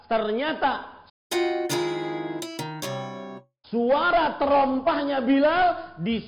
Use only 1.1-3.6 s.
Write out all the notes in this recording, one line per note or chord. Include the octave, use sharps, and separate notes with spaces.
F2 F4 F#4 D#5 F#5 G5
F2 D#3 F3 G#3 E4 G#4
E4
D#3
D2 C3 G3 C#5